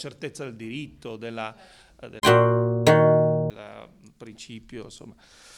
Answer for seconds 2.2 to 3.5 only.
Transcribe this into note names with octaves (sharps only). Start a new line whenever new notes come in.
A#2 F#4 G5 C6
D#3 F#4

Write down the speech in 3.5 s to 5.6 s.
principio, insomma,